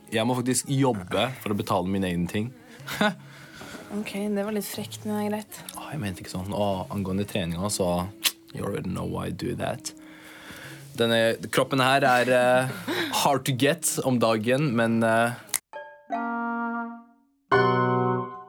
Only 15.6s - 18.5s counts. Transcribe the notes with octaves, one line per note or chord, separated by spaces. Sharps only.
D5 A5
A#3 C#4 F5 A5
B2 F#3 G4 D#5 F#5 C6 F#6